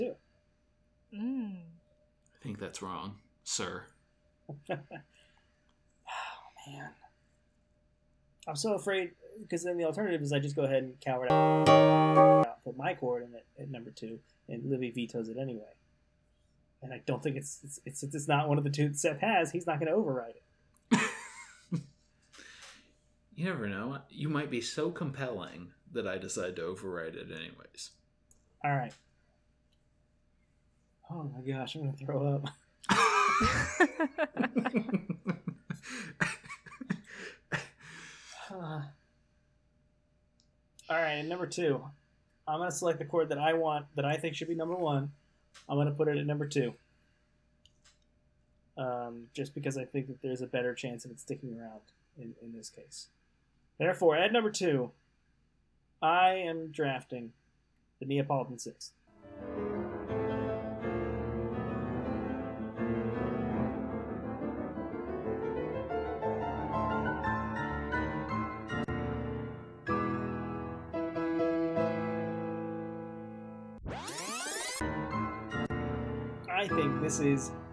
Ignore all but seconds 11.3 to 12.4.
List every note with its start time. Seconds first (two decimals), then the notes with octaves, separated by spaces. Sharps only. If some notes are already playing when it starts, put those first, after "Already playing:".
Already playing: D#3 D#4 G4 C#5
11.66 D#3 D#4 G4 C#5
12.15 D#4 G4 C#5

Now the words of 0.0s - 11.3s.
two. Mm. I think that's wrong, sir. Oh man, I'm so afraid because then the alternative is I just go ahead and cower it